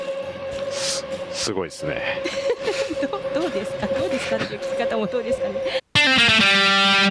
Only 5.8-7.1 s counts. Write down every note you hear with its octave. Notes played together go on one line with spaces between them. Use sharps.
D4
C4
A#3
A3
G3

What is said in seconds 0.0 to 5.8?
すごいですね。どうですか？どうですか？っていう聞き方もどうですかね？